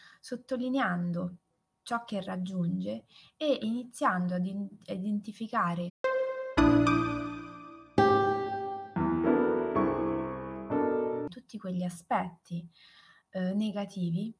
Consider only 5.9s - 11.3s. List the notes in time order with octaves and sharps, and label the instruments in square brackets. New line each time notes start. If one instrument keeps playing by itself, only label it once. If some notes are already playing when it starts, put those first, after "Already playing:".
[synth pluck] C5
A#1 D4 E4 D5 D#6 F#6
D6 D#6 G6 D#7
[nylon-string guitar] G4
[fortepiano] E2 E3
B3 D4 E4 F#4 A4 A#4
C2 E4 G#4 C#6
B2 D4 A4 A#4